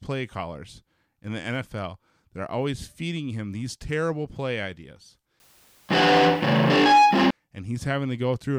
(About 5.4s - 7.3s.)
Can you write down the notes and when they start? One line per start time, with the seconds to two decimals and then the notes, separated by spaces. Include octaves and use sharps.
5.91 F2 E3 D4 G4 B4 F#5
6.42 A2 C#3 E3
6.70 D4 G4 A4
6.86 G#5
7.13 G3 C4 F4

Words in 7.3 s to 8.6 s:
And he's having to go through